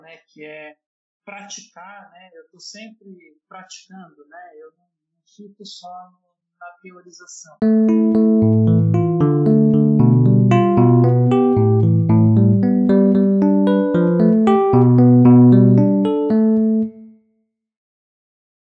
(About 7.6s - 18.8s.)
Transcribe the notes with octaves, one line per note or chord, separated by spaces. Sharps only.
A3
E4
A3
A2
E3
F4
D3
A3
D3
B2
G3
F4
B2
B3
G4
A2
E3
A2
G3
B3
G3
G3
D4
B4
F3
A3
G4
B2
B3
B2
G3
D4
A4
A3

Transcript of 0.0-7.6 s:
né? Que é praticar, né? Eu estou sempre praticando, né? Eu não, não fico só no, na teorização,